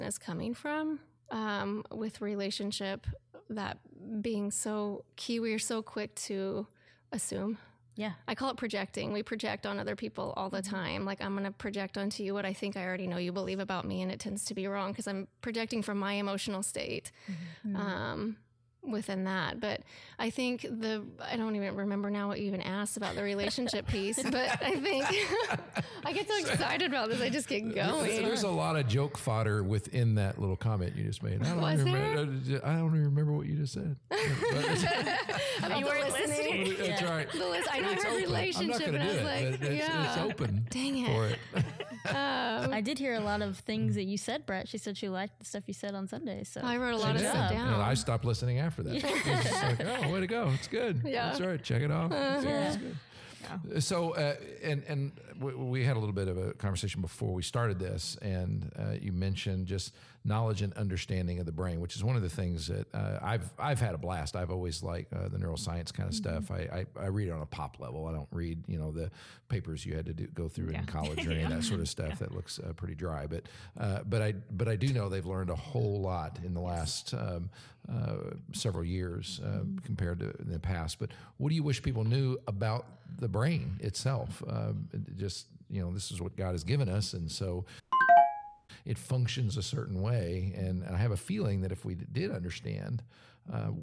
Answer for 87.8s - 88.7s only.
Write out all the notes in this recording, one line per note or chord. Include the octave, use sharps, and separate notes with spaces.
C6
G6
F5
G#5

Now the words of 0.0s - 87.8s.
is coming from um, with relationship that being so key we are so quick to assume. Yeah, i call it projecting. We project on other people all the mm-hmm. time. Like i'm going to project onto you what i think i already know you believe about me and it tends to be wrong because i'm projecting from my emotional state. Mm-hmm. Mm-hmm. Um, within that but i think the i don't even remember now what you even asked about the relationship piece but i think i get so excited about this i just get going There's a lot of joke fodder within that little comment you just made. I don't, Was remember, I don't even remember what you just said. But it's- You weren't listening. listening. That's right. The list, I know It's I heard open. Relationship, and I was it. like, it's, yeah. it's open Dang it. for it. Um, I did hear a lot of things that you said, Brett. She said she liked the stuff you said on Sunday. So I wrote a lot of Good stuff down. And I stopped listening after that. It's just like, oh, way to go. It's good. Yeah. That's right. Check it off. It's- Yeah. So, uh, and and we, we had a little bit of a conversation before we started this, and uh, you mentioned just knowledge and understanding of the brain, which is one of the things that uh, I've I've had a blast. I've always liked uh, the neuroscience kind of stuff. I, I I read it on a pop level. I don't read you know the papers you had to do, go through in college or any of that sort of stuff that looks uh, pretty dry. But uh, but I but I do know they've learned a whole lot in the last um, uh, several years uh, compared to in the past. But what do you wish people knew about the brain itself? Um, it just you know, this is what God has given us, and so